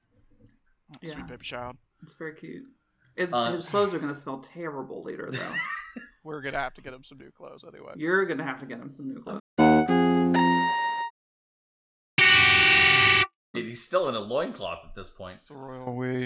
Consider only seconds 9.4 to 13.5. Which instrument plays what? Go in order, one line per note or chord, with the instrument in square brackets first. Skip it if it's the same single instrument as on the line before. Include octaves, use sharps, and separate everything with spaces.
[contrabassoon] D#2 [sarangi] F#5
[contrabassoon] F2 [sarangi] G#4
[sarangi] A#5
[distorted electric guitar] F#4 G4